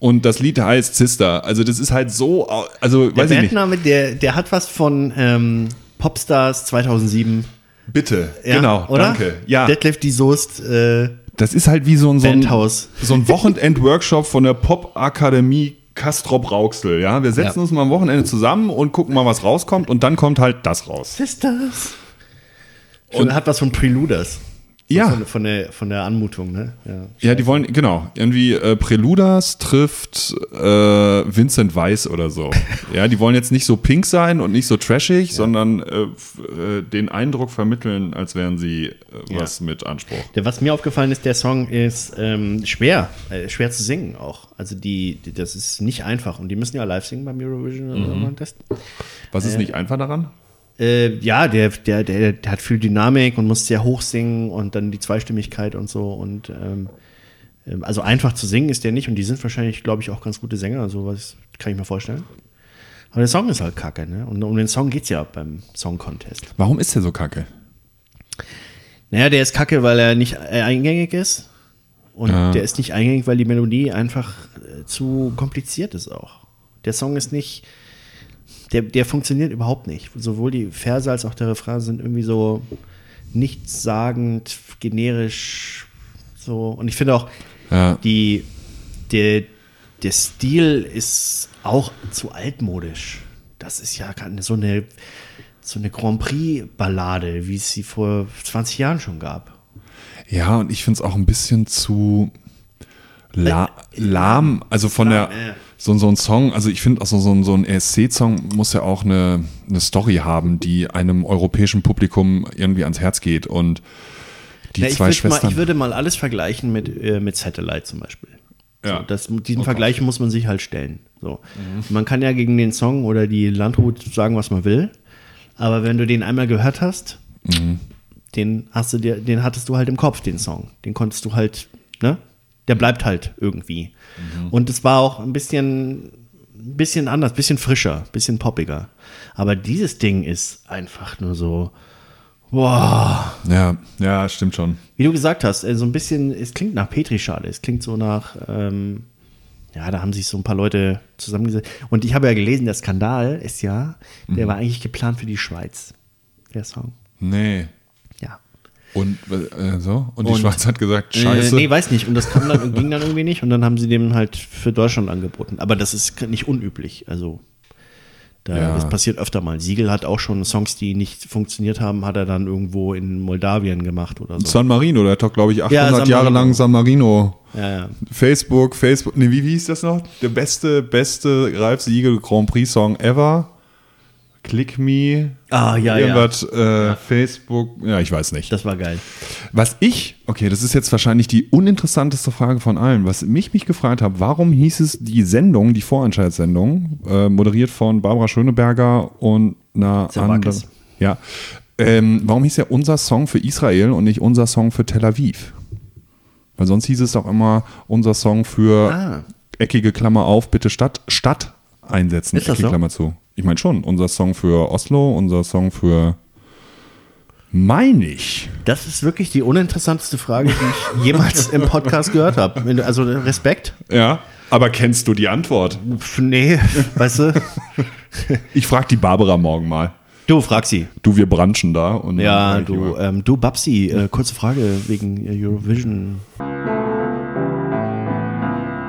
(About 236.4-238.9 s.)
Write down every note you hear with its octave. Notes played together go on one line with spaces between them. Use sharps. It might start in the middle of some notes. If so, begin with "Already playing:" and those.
Already playing: C#2
B2 A3
C#2
C#3 E3 G3
A2
E3 B3
C#2